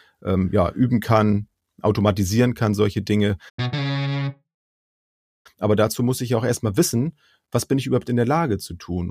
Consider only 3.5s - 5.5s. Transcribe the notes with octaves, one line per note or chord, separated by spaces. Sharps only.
B2
D3
C#3